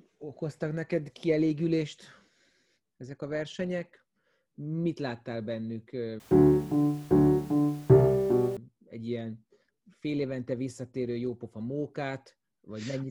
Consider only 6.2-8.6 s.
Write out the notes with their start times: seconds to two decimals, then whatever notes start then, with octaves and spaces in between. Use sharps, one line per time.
6.31 D2 F#3
6.71 D3
7.11 D2 F#3
7.50 D3
7.90 C2 G3
8.30 B2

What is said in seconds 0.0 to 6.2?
okoztak neked kielégülést, ezek a versenyek? Mit láttál bennük?